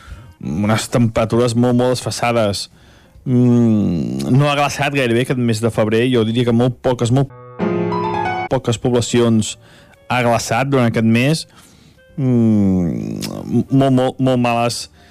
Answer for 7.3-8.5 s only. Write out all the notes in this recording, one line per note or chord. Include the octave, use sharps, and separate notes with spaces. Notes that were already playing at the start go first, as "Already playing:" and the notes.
Already playing: B2
A2 F3 G#3
B5
A5
G#5
F#5